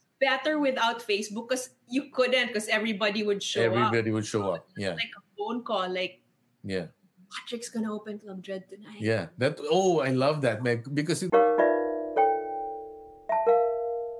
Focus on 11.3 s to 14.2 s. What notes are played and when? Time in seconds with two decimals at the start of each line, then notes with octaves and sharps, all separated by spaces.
11.32 D#4 G4 A#4 C#5 F5 D6
11.58 D#4 F4 B4 D5 E5
12.16 A4 C#5 G5
13.29 E5 A5
13.47 A#4 F5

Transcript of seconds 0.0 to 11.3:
better without facebook because you couldn't because everybody would show up everybody would show up yeah like a phone call like yeah patrick's gonna open club dread tonight yeah that oh i love that man because it